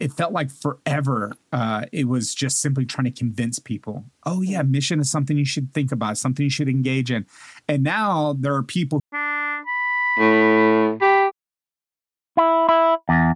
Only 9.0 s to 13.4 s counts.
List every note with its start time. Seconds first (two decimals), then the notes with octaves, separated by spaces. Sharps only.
9.13 D4
9.66 B5
10.19 A2
11.01 G4 B5
12.37 E4
12.69 E4
13.09 E2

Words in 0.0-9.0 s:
it felt like forever uh, it was just simply trying to convince people oh yeah mission is something you should think about something you should engage in and now there are people